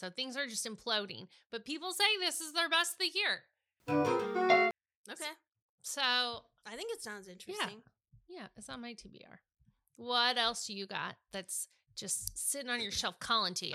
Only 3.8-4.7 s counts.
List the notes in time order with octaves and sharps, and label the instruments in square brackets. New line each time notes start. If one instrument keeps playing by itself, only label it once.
[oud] E2 D3 [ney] D4 [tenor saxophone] B4
[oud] C4 F4 A#4 [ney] G#4
[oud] G3 A#3
[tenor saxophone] F#4
[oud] A3 [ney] G#4 [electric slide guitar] F5